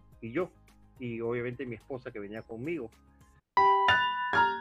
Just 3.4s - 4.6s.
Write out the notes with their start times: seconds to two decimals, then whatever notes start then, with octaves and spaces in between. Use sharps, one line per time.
3.57 G4 B5
3.88 F#6 A6 F7
4.33 A#5 F6 G#6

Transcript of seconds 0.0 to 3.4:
y yo, y obviamente mi esposa que venía conmigo,